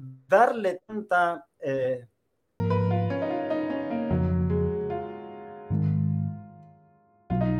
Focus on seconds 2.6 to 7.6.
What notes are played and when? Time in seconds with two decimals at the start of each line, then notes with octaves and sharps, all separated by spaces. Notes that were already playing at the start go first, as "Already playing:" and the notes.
Already playing: G#2 F3 A#3 A#4
2.70 B4
2.91 F4
3.10 C#4
3.22 D#4
3.30 F4
3.50 D#4
3.70 C#4
3.90 A#3
4.10 F2 C#3 F3 F#3
4.50 G#3
4.90 F4
5.70 G#2 D#3 G#3
7.30 B1 B2 F#3 F4
7.41 D#4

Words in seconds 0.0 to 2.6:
darle tanta, eh,